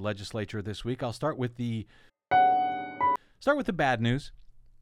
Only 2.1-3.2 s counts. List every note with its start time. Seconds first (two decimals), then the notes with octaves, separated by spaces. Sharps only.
2.31 F#5
3.01 B5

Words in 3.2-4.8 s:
start with the bad news.